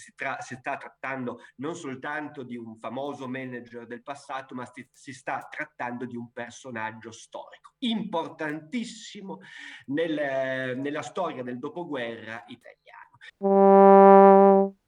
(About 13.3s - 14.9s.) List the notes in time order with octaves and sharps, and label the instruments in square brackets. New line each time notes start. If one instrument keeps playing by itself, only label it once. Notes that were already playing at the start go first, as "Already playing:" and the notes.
[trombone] G3